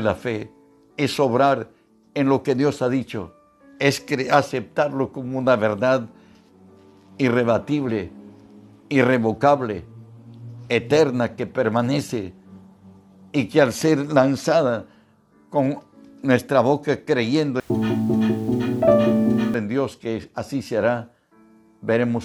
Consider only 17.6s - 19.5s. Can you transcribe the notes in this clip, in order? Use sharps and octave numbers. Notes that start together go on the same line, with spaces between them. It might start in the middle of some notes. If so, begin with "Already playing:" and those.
A2
A2
A2
A2
B2
B2
E5
A2 D5
A2
B2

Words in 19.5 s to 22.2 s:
en Dios que así se hará, veremos